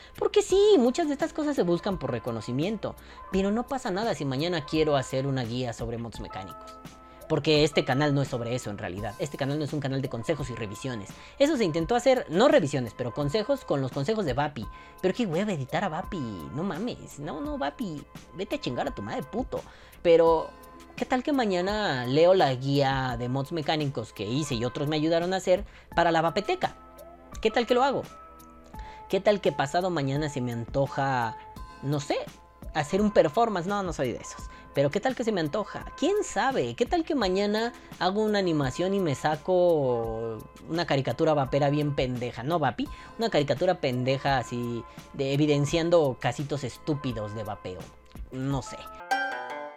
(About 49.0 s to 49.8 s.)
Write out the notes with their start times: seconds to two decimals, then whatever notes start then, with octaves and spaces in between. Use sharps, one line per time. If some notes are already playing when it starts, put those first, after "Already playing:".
Already playing: F3
49.11 C#4 G5
49.32 B2
49.50 D3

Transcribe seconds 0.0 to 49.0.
Porque sí, muchas de estas cosas se buscan por reconocimiento, pero no pasa nada si mañana quiero hacer una guía sobre mods mecánicos. Porque este canal no es sobre eso en realidad. Este canal no es un canal de consejos y revisiones. Eso se intentó hacer, no revisiones, pero consejos con los consejos de Vapi. Pero qué hueva editar a Vapi. No mames. No, no, Vapi. Vete a chingar a tu madre puto. Pero, ¿qué tal que mañana leo la guía de mods mecánicos que hice y otros me ayudaron a hacer para la Vapeteca? ¿Qué tal que lo hago? ¿Qué tal que pasado mañana se me antoja, no sé, hacer un performance? No, no soy de esos. Pero ¿qué tal que se me antoja? ¿Quién sabe? ¿Qué tal que mañana hago una animación y me saco una caricatura vapera bien pendeja? No, vapi, una caricatura pendeja así, de evidenciando casitos estúpidos de vapeo. No sé,